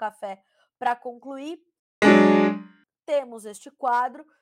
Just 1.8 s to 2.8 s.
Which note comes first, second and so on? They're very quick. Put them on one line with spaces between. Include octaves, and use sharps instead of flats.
G#3 D4 F#3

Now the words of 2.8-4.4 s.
temos este quadro,